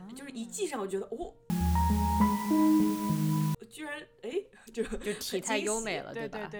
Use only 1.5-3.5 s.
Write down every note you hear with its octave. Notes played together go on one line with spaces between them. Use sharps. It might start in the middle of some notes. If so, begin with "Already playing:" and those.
Already playing: F3 G#3 G#5
D#2
A#5
G#3
G#3 B5
D#4
G#3
D#3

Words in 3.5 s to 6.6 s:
居然哎，就就 体态优美了，对吧？